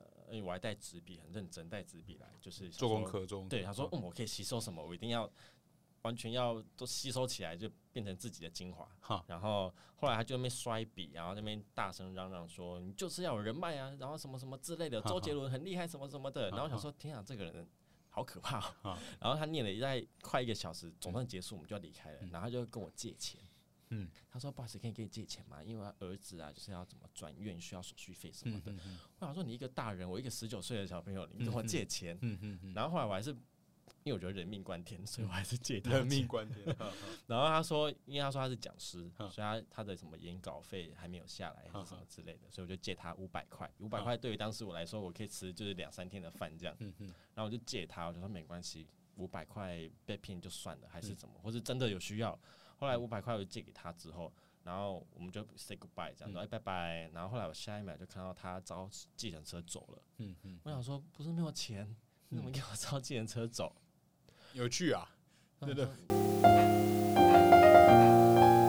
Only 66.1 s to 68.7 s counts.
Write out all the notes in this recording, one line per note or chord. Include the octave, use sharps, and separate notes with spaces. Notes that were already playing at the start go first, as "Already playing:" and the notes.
Already playing: G#2 F3 G4
G#2 F3 F5
G2 F3 G5
F5
F5
D#5
F5
A#2 F3 G5
G5
G#5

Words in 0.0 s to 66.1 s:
因为我还带纸笔，很认真带纸笔来，就是。做功课中。对，他说嗯，我可以吸收什么，我一定要完全要都吸收起来，就变成自己的精华。哈然后后来他就那边摔笔，然后那边大声嚷嚷说：“你就是要有人脉啊，然后什么什么之类的，周杰伦很厉害，什么什么的。”然后我想说：“天啊，这个人好可怕、哦！”然后他念了一在快一个小时，总算结束，我们就要离开了。然后他就跟我借钱，嗯，他说：“不好意思，可以给你借钱吗？因为儿子啊，就是要怎么转院，需要手续费什么的。嗯我想说：“你一个大人，我一个十九岁的小朋友，你跟我借钱？”嗯嗯嗯，然后后来我还是。因为我觉得人命关天，所以我还是借他人命关天。然后他说，因为他说他是讲师，嗯所以他他的什么演稿费还没有下来，还是什么之类嗯的，所以我就借他五百块。五百块对于当时我来说，我可以吃就是两三天的饭这样。嗯嗯然后我就借他，我就说没关系，五百块被骗就算了，还嗯是怎么，或是真的有需要。后来五百块我就借给他之后，然后我们就 say goodbye 这样嗯说，哎拜拜。然后后来我下一秒就看到他招计程车走了，嗯嗯，我想说不是没有钱，你怎么给我招计程车走？有趣啊。对的